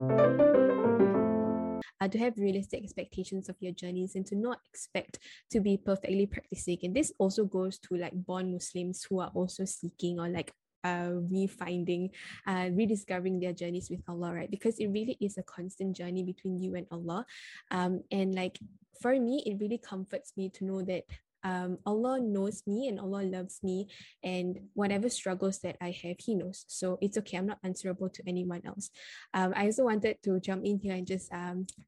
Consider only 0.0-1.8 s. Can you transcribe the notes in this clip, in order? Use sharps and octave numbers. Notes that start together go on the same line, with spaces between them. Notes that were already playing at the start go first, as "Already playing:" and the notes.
Already playing: C3
A3 A4
D5
E3 C4 C5
D4 D5
G3 C4 C5
C4 C5
A4
A2 A#3 A#4
G3 G4
F2 A3 A4
F2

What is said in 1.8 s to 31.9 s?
uh, to have realistic expectations of your journeys and to not expect to be perfectly practicing and this also goes to like born muslims who are also seeking or like uh, refinding, uh, rediscovering their journeys with Allah, right? Because it really is a constant journey between you and Allah. Um, and like for me, it really comforts me to know that um, Allah knows me and Allah loves me, and whatever struggles that I have, He knows. So it's okay. I'm not answerable to anyone else. Um, I also wanted to jump in here and just um,